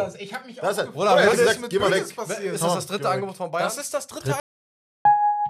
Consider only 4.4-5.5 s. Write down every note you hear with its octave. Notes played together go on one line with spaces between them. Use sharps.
G#5